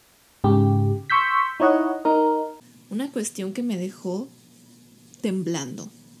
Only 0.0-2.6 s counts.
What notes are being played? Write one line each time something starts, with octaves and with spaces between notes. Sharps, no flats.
G#2 C#3 G4
C6 C#6 E6 G6 B6
D#4 E4 C#5 D#5 F#5
D#4 A#4